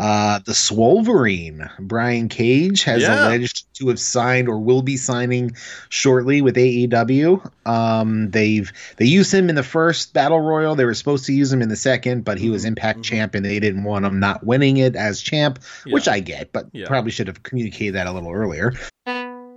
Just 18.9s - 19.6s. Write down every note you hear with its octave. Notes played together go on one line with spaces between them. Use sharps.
B3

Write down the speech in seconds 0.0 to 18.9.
uh, the Swolverine Brian Cage has Yeah. alleged to have signed or will be signing shortly with AEW. Um, they've they used him in the first battle royal. They were supposed to use him in the second, but he was Impact champ, and they didn't want him not winning it as champ, which I get, but Yeah. probably should have communicated that a little earlier.